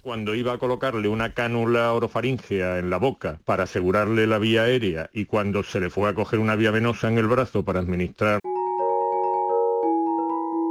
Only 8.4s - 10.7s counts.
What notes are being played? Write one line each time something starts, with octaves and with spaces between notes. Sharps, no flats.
F#4 G#5
A#5
G#5
A#4 C#5 A#5
G#5
A#5
F#4 G#5
A#5
G#5
A#4 C#5
E4 G#5
A#5
B4
B5
E4